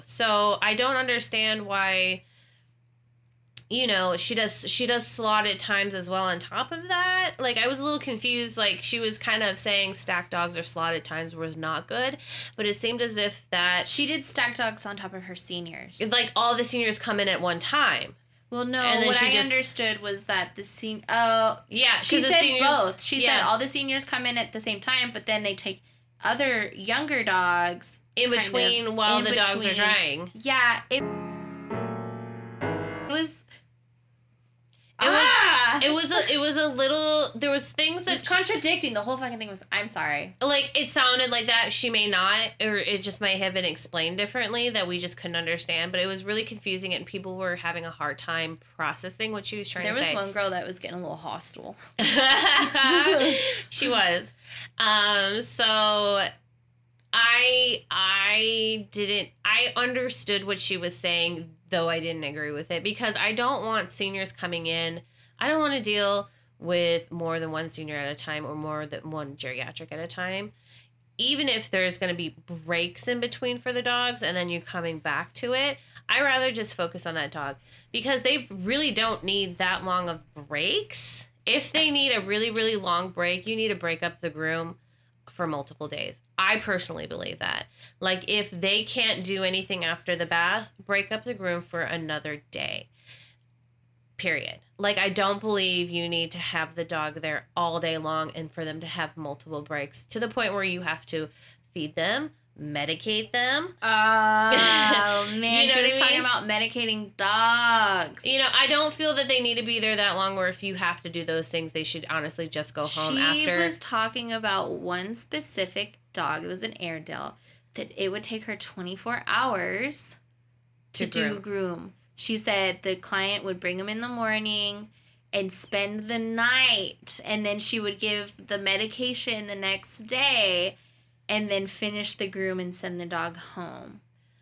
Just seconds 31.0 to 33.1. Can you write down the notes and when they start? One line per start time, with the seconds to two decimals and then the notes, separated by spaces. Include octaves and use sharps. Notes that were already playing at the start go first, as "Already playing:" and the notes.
Already playing: F#2 C#3 F3 G#3
31.70 A#2 F#3 A3
32.61 G#1 G#2 E3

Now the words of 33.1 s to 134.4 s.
was. It Ah! was it was a it was a little there was things It that was contradicting. The whole fucking thing was. I'm sorry. like it sounded like that she may not or it just might have been explained differently that we just couldn't understand but it was really confusing and people were having a hard time processing what she was trying There to say. There was one girl that was getting a little hostile. she was um so i i didn't i understood what she was saying though i didn't agree with it because i don't want seniors coming in. I don't want to deal with more than one senior at a time or more than one geriatric at a time. Even if there's going to be breaks in between for the dogs and then you coming back to it i rather just focus on that dog. Because they really don't need that long of breaks. If they need a really really long break, you need to break up the groom for multiple days. I personally believe that. Like if they can't do anything after the bath, break up the groom for another day. Period. Like I don't believe you need to have the dog there all day long and for them to have multiple breaks to the point where you have to feed them, medicate them. Oh man, You know she was I talking about medicating dogs. You know, I don't feel that they need to be there that long or if you have to do those things, they should honestly just go home after. she after. was talking about one specific dog. It was an Airedale that it would take her 24 hours to, To do groom. She said the client would bring him in the morning and spend the night, and then she would give the medication the next day, and then finish the groom and send the dog home.